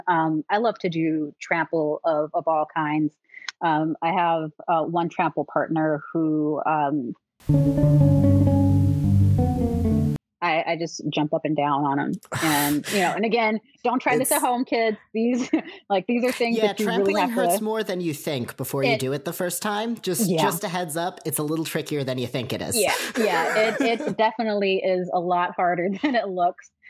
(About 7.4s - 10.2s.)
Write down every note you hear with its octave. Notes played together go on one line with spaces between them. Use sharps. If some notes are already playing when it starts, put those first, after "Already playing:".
D3 C#4
D3
D4
D3
G2 C#4
G2
C#4
D3
D4
G2 C#4
D3
D3
G2
D3
F2 B3
F2
A#3
F2
A3
D3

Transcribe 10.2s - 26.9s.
I, I just jump up and down on them. And you know, and again, don't try this at home, kids. These like these are things yeah, that you trampling really have hurts to. more than you think before you do it the first time. Just Yeah. just a heads up, it's a little trickier than you think it is. Yeah, yeah, it, it definitely is a lot harder than it looks.